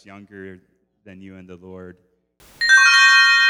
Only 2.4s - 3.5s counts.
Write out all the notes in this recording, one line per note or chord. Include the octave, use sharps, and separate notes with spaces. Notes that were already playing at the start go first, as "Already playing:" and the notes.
A#6
G6
C#6
F6
A#6